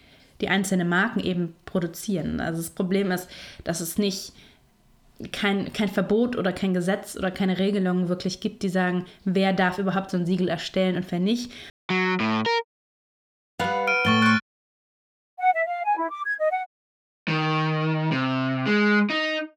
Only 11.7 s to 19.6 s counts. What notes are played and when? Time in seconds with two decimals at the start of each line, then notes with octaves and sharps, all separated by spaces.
11.90 F#3
12.20 A2
12.46 A#4
13.59 G3 B3 B4 F5 F#5
13.87 F6 D7 D#7
14.05 A2 A3 C#6 A6 G7
14.22 C5 C#6 F#6 A6 D7
15.39 F#5
15.54 E5
15.66 F5
15.84 G#5
15.97 E4
16.10 D6
16.26 G#6
16.38 D#5
16.51 F#5
17.28 D#3
18.12 C3
18.66 G#3
19.10 D#4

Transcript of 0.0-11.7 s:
die einzelne Marken eben produzieren. Also das Problem ist, dass es nicht kein, kein Verbot oder kein Gesetz oder keine Regelungen wirklich gibt, die sagen, wer darf überhaupt so ein Siegel erstellen und wer nicht.